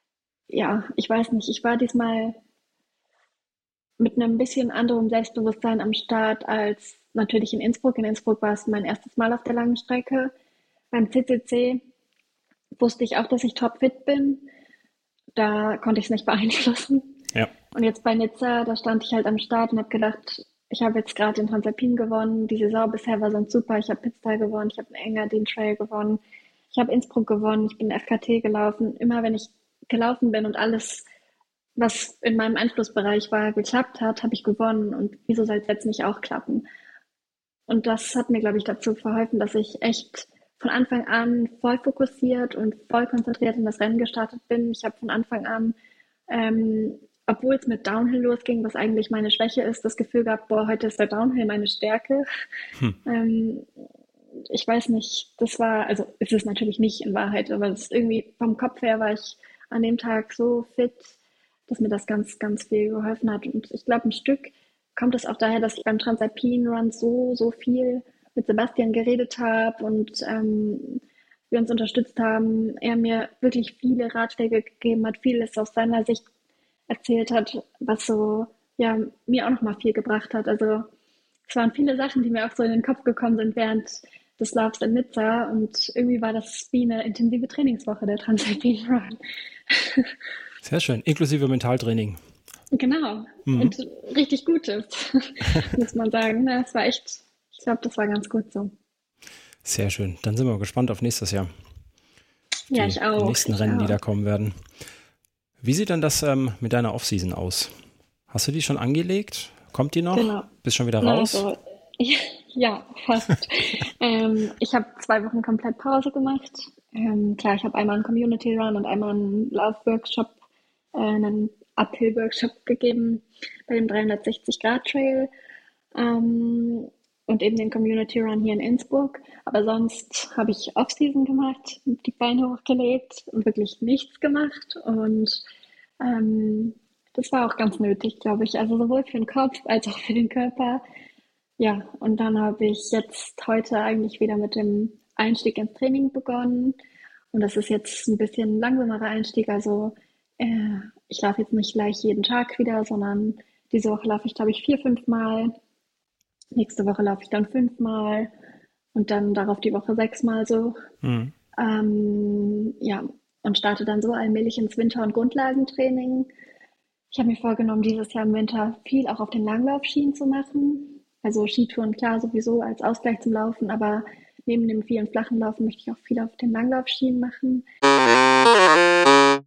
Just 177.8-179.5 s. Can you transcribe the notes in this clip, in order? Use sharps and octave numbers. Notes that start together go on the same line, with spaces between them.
C#3
C3
A#2
C3
A#3
G#3
F#3
D#3
F3
C#3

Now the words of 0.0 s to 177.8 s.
ja, ich weiß nicht, ich war diesmal mit einem bisschen anderen Selbstbewusstsein am Start als natürlich in Innsbruck. In Innsbruck war es mein erstes Mal auf der langen Strecke. Beim CCC wusste ich auch, dass ich topfit bin. Da konnte ich es nicht beeinflussen. Ja. Und jetzt bei Nizza, da stand ich halt am Start und habe gedacht, ich habe jetzt gerade den Transalpin gewonnen. Die Saison bisher war sonst super. Ich habe Pitztal gewonnen, ich habe den Engadin Trail gewonnen, ich habe Innsbruck gewonnen, ich bin FKT gelaufen. Immer wenn ich gelaufen bin und alles, was in meinem Einflussbereich war, geklappt hat, habe ich gewonnen. Und wieso soll es jetzt nicht auch klappen? Und das hat mir, glaube ich, dazu verholfen, dass ich echt von Anfang an voll fokussiert und voll konzentriert in das Rennen gestartet bin. Ich habe von Anfang an ähm, obwohl es mit Downhill losging, was eigentlich meine Schwäche ist, das Gefühl gehabt, boah, heute ist der Downhill meine Stärke. Hm. Ähm, ich weiß nicht, das war, also ist es natürlich nicht in Wahrheit, aber es irgendwie vom Kopf her war ich an dem Tag so fit, dass mir das ganz, ganz viel geholfen hat. Und ich glaube, ein Stück kommt es auch daher, dass ich beim Transalpine Run so, so viel mit Sebastian geredet habe und ähm, wir uns unterstützt haben. Er mir wirklich viele Ratschläge gegeben hat, vieles aus seiner Sicht erzählt hat, was so ja mir auch noch mal viel gebracht hat. Also es waren viele Sachen, die mir auch so in den Kopf gekommen sind während des Laufs in Nizza und irgendwie war das wie eine intensive Trainingswoche der Transalpine Run. Sehr schön, inklusive Mentaltraining. Genau, mhm. und richtig gutes, muss man sagen. Es war echt, ich glaube, das war ganz gut so. Sehr schön, dann sind wir gespannt auf nächstes Jahr. Ja, ich auch. Die nächsten Rennen, auch. die da kommen werden. Wie sieht denn das ähm, mit deiner Offseason aus? Hast du die schon angelegt? Kommt die noch? Genau. Bist schon wieder raus? Also, ja, fast. ähm, ich habe zwei Wochen komplett Pause gemacht. Ähm, klar, ich habe einmal einen Community Run und einmal einen Laufworkshop, äh, einen Uphill-Workshop gegeben bei dem 360-Grad-Trail. Ähm, und eben den Community Run hier in Innsbruck. Aber sonst habe ich Off-Season gemacht, die Beine hochgelegt und wirklich nichts gemacht. Und ähm, das war auch ganz nötig, glaube ich. Also sowohl für den Kopf als auch für den Körper. Ja, und dann habe ich jetzt heute eigentlich wieder mit dem Einstieg ins Training begonnen. Und das ist jetzt ein bisschen langsamerer Einstieg. Also äh, ich laufe jetzt nicht gleich jeden Tag wieder, sondern diese Woche laufe ich, glaube ich, vier, fünf Mal Nächste Woche laufe ich dann fünfmal und dann darauf die Woche sechsmal so. Mhm. Ähm, ja, und starte dann so allmählich ins Winter- und Grundlagentraining. Ich habe mir vorgenommen, dieses Jahr im Winter viel auch auf den Langlaufschienen zu machen. Also Skitouren klar sowieso als Ausgleich zum Laufen, aber neben dem vielen flachen Laufen möchte ich auch viel auf den Langlaufschienen machen.